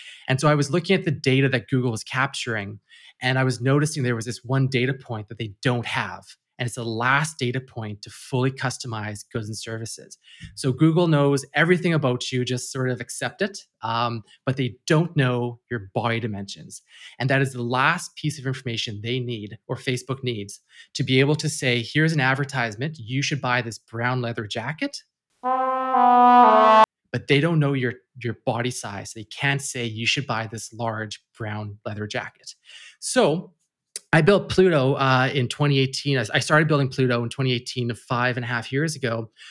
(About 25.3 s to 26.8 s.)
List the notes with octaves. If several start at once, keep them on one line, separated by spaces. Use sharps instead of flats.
C4
B3
A3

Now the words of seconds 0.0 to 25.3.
And so I was looking at the data that Google was capturing, and I was noticing there was this one data point that they don't have and it's the last data point to fully customize goods and services. So Google knows everything about you, just sort of accept it, um, but they don't know your body dimensions. And that is the last piece of information they need, or Facebook needs, to be able to say, here's an advertisement, you should buy this brown leather jacket.